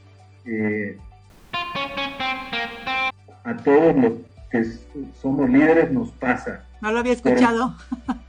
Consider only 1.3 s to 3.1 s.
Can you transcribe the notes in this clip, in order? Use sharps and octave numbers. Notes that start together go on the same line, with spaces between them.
F4
C#4
C#4
C4
A#3
C4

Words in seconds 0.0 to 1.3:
Eh,